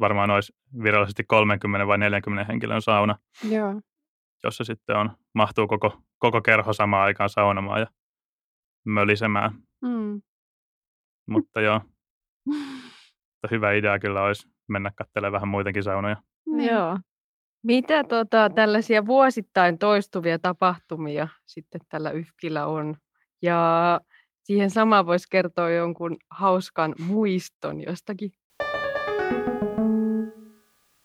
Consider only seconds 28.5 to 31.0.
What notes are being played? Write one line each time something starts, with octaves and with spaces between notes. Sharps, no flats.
D5
D5
C#5
D5
G#4
F#4
B3 G#4
B3
G#3
A3